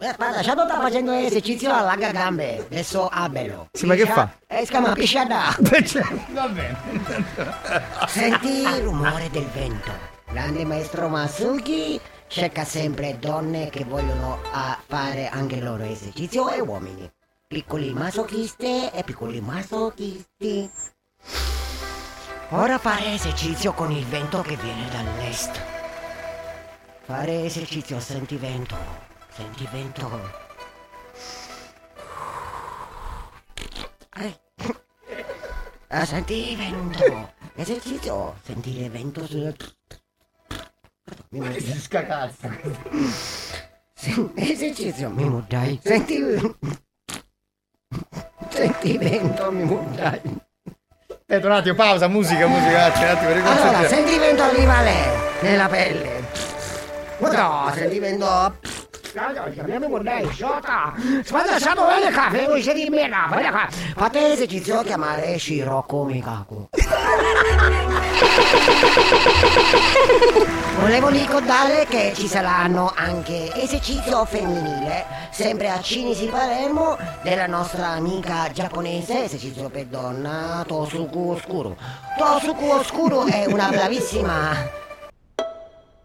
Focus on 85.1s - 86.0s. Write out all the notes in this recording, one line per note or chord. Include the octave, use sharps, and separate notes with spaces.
E5